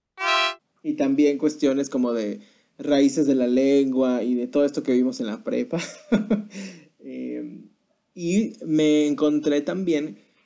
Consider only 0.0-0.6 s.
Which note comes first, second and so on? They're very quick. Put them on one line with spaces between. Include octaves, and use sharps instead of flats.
G4 F4 E5